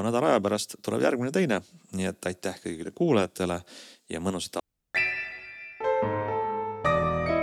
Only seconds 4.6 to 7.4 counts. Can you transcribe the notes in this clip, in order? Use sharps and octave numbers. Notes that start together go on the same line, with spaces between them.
A6 B6 D7 E7
A4 C5
G#2
A4
E1 D5 D6 D#6 A#6
E4 D#5 E5 C#7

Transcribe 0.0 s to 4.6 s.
nädala aja pärast tuleb järgmine teine. nii et aitäh kõigile kuulajatele ja mõnusat